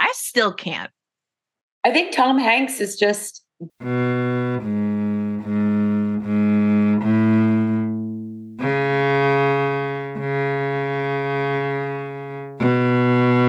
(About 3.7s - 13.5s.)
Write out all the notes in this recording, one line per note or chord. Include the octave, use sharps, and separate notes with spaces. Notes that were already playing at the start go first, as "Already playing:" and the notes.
B2
G#2
G#2
G#2
A2
C#3
C#3
B2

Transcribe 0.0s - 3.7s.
I still can't. I think Tom Hanks is just